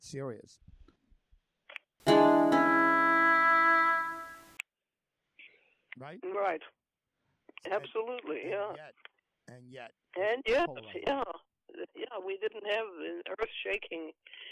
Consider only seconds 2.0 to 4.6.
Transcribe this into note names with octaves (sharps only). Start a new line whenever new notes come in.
E3 G#3 D4
C#4 E4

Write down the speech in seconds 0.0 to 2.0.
serious.